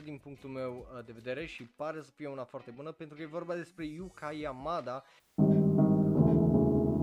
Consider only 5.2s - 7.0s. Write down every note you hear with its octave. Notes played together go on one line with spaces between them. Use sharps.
G#1 G2 D#3 G3
G#1 G2 D#3 G3
E1 D2 C#3 E3
E1 D2 C#3 E3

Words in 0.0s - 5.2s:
din punctul meu uh, de vedere și pare să fie una foarte bună pentru că e vorba despre Yuka Yamada